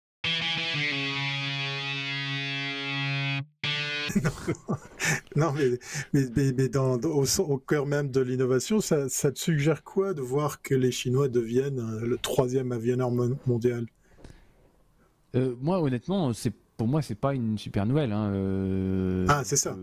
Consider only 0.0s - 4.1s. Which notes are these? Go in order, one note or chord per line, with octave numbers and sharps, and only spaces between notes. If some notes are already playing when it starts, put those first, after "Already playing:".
E3
E3
E3
D3
C#3
D3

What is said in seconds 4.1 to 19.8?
non, mais mais, mais, dans, au, au, cœur même de l'innovation, ça, ça te suggère quoi de voir que les Chinois deviennent euh, le troisième avionneur mondial? Euh, Moi, honnêtement, c'est pour moi, c'est pas une super nouvelle. Hein, euh, ah, c'est ça.